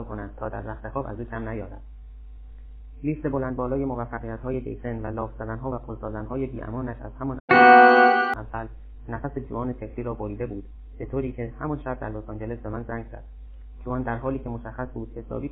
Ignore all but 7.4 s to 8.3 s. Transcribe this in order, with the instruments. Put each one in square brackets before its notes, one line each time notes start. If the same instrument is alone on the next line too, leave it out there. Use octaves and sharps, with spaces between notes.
[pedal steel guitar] A#3 F#4 [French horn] B3 [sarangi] G4 [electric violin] F#6